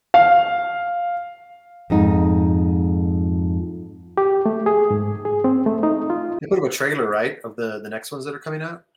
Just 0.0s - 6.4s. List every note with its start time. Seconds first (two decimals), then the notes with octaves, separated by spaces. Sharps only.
0.14 F5
1.90 F2 G#2 D#4
4.17 G4
4.46 A3
4.66 G#4
4.91 G#2
5.25 G#4
5.44 C4
5.66 A3
5.83 D#4
6.10 F4